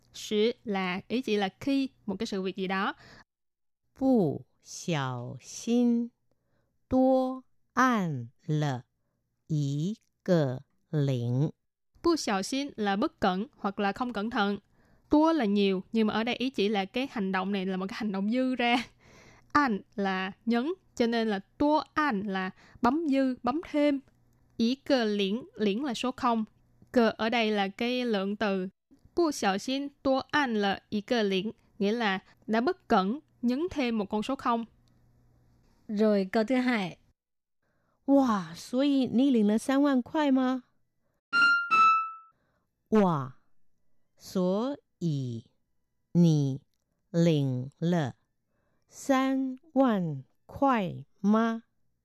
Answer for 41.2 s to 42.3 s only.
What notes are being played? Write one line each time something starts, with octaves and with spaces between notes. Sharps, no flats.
F6
E6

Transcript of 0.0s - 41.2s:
Sử là ý chỉ là khi một cái sự việc gì đó. 不 小心多按了一个零。不小心 là bất cẩn hoặc là không cẩn thận. Tua là nhiều, nhưng mà ở đây ý chỉ là cái hành động này là một cái hành động dư ra. An là nhấn, cho nên là tua an là bấm dư, bấm thêm. Ý cơ liễn, liễn là số 0. Cơ ở đây là cái lượng từ. Bu xiao xin tua an là ý cơ liễn, nghĩa là đã bất cẩn nhấn thêm một con số 0. Rồi câu thứ hai. 哇，所以你领了三万块吗？